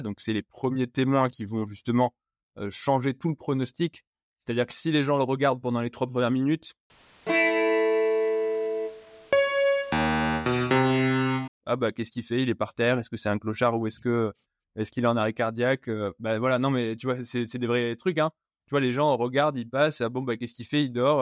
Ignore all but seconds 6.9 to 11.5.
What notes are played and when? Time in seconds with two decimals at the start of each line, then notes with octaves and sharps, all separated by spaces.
7.27 A3 E4
9.33 C#5
9.92 D#2
10.46 B2
10.71 C3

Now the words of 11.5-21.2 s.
ah bah qu'est-ce qu'il fait? Il est par terre. Est-ce que c'est un clochard ou est-ce que est-ce qu'il est en arrêt cardiaque? Euh, Bah voilà, non mais tu vois, c'est des vrais trucs. Hein. Tu vois, les gens regardent, ils passent. Ah bon bah qu'est-ce qu'il fait? Il dort.